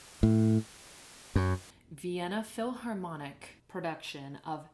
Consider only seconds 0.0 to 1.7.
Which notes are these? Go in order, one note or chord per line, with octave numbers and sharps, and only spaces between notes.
A2
F#2